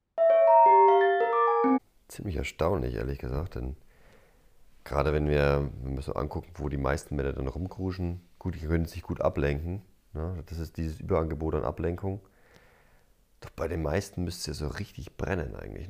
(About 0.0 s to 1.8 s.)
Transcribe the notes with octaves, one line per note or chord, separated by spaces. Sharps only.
E5
C#5
A#5
G4
F5
A6
A#4
D6
G#5
C4